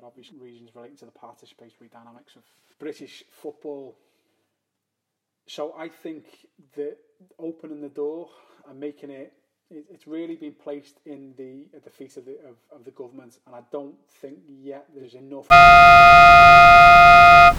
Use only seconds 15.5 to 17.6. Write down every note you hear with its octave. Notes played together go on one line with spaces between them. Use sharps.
F5 D#6